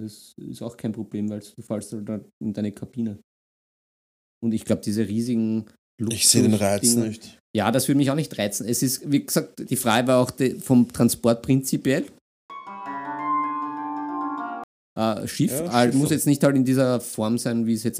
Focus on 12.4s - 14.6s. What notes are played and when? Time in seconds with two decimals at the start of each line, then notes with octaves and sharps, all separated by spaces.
12.50 C#6
12.67 G3
12.86 C#3
13.05 D4
13.19 C6
13.43 G#5
13.62 D3
13.77 G5
13.96 G4
14.09 F4
14.21 C#4
14.38 A#3